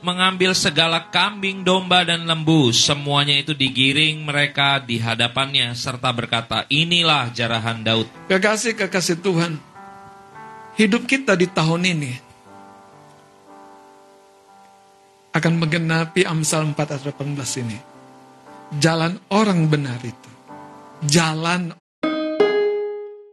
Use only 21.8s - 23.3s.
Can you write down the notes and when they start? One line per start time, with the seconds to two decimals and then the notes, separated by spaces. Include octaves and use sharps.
22.03 D#4
22.40 G#4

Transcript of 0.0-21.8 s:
mengambil segala kambing, domba, dan lembu. Semuanya itu digiring mereka di hadapannya serta berkata, inilah jarahan Daud. Kekasih-kekasih Tuhan. Hidup kita di tahun ini akan menggenapi Amsal 4 ayat 18 ini. Jalan orang benar itu. Jalan